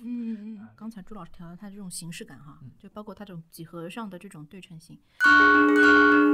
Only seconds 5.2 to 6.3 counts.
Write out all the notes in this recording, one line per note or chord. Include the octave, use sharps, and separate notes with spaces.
F#6
D4 C#6 F6
G#4
D4
G#4
F#6
D4 C#6 F6
G#4
D4